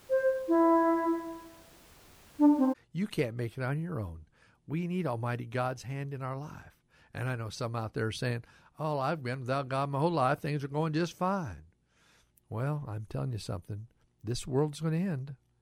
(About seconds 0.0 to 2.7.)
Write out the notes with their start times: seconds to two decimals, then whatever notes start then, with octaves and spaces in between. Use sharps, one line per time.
0.10 C5
0.48 E4
2.39 D4
2.58 C4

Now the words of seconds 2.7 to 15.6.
You can't make it on your own. We need Almighty God's hand in our life. And I know some out there saying, Oh, I've been without God my whole life. Things are going just fine. Well, I'm telling you something. This world's going to end.